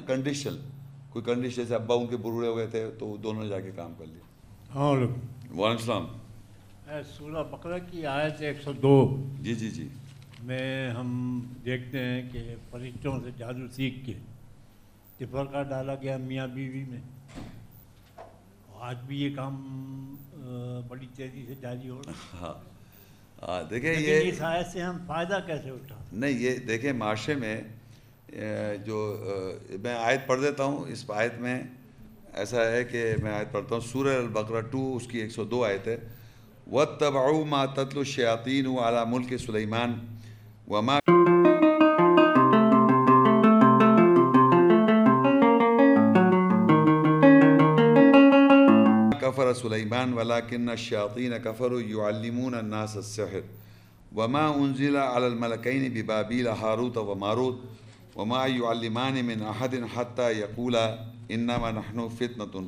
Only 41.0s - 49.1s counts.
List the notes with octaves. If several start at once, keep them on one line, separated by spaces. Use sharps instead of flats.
F3
F3
D#4
D#4
D#4
F3
D#4
C3
A3
C3
C3
C3
A3
A3
C3
A3
F3
C3
C3
F3
A3
A3
C3
C#4
A#3
A#3
C#4
A2
F#3
F#3
A2
D#3
D#3
D#3
C#4
D#3
D#3
A#3
C#4
C#4
C#4
C#4
A2
A2